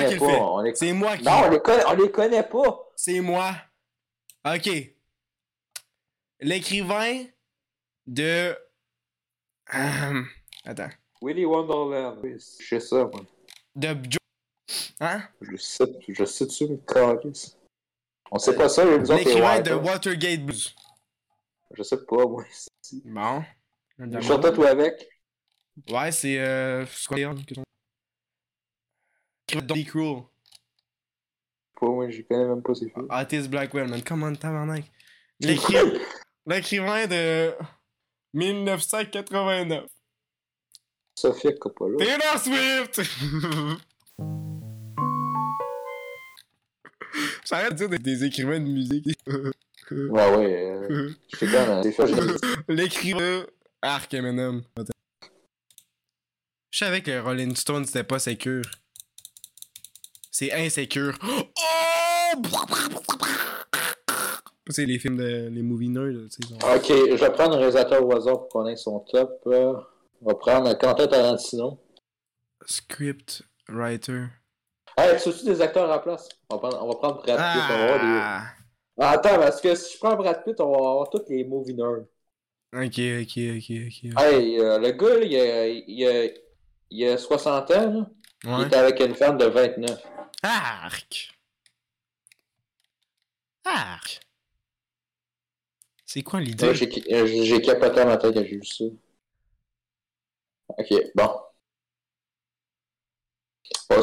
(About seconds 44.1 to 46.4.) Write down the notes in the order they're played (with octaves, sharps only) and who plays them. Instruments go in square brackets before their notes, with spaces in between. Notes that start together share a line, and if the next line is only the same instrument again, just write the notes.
[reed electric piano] G#2 D#3
A2
[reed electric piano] D3 B3 [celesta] C6 [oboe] C#6
[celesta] A5
[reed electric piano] B4 C#5
[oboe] C6